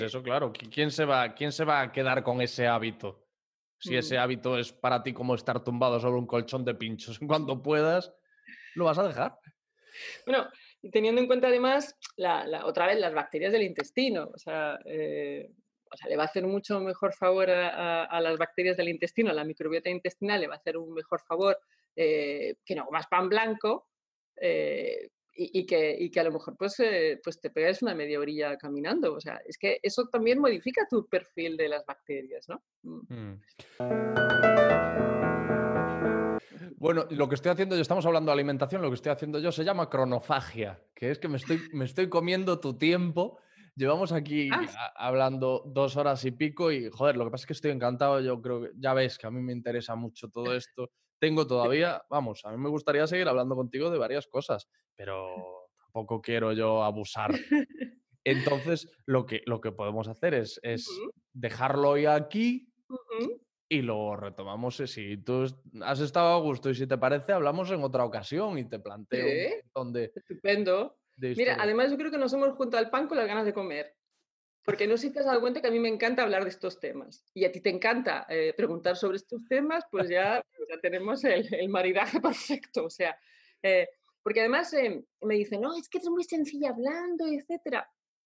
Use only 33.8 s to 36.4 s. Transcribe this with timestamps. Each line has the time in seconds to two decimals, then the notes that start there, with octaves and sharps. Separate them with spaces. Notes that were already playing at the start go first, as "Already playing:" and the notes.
Already playing: B2
33.91 A3
34.16 B2 F#6
34.30 F#6
34.43 A3 E5
34.57 D5
34.69 E2 E5
34.96 B2 A3
35.22 E2
35.49 B2 A3
35.75 E2
36.02 E3 A3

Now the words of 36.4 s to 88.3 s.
Bueno, lo que estoy haciendo yo, estamos hablando de alimentación, lo que estoy haciendo yo se llama cronofagia, que es que me estoy, me estoy comiendo tu tiempo. Llevamos aquí Ah. a- hablando dos horas y pico y, joder, lo que pasa es que estoy encantado, yo creo que ya ves que a mí me interesa mucho todo esto. Tengo todavía, vamos, a mí me gustaría seguir hablando contigo de varias cosas, pero tampoco quiero yo abusar. Entonces, lo que, lo que podemos hacer es, es dejarlo hoy aquí y lo retomamos. eh, Si tú has estado a gusto y si te parece, hablamos en otra ocasión y te planteo Sí. un montón de, Estupendo. De Mira, además yo creo que nos hemos juntado al pan con las ganas de comer. Porque no sé si te has dado cuenta que a mí me encanta hablar de estos temas. Y a ti te encanta eh, preguntar sobre estos temas, pues ya, pues ya tenemos el, el maridaje perfecto. O sea, eh, porque además eh, me dicen, no, es que es muy sencilla hablando, etcétera.